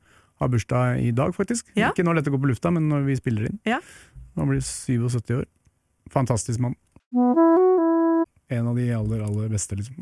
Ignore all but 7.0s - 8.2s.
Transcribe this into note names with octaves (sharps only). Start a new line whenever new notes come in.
B3
E4
F#4
E4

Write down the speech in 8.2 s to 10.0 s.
En av de aller, aller beste, liksom.